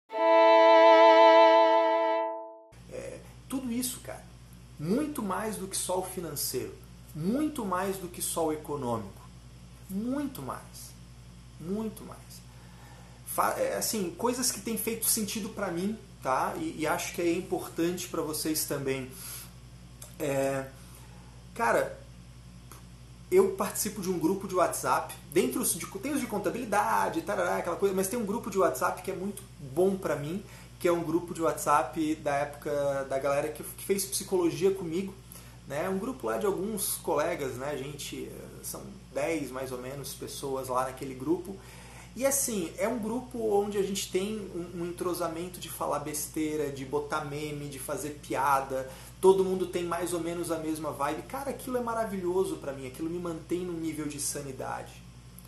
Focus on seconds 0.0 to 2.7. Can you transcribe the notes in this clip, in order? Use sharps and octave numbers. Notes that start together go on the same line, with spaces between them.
E4 A4